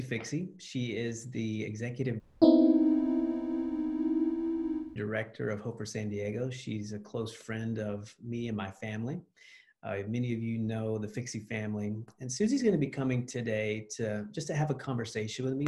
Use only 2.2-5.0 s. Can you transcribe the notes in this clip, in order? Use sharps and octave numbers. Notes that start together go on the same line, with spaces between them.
B3 C4 D#4 E4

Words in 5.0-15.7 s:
director of Hope for San Diego. She's a close friend of me and my family. Uh, many of you know the Fixie family, and Susie's going to be coming today to just to have a conversation with me